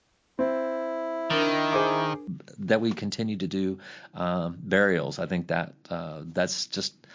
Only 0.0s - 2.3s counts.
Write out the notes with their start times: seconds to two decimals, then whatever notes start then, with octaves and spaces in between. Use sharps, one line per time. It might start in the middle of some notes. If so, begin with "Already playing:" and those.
0.39 C4 E4
1.30 D#3 D4 A#4 A6
1.73 G#4 C5 D6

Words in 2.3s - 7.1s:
that we continue to do um, burials. I think that uh, that's just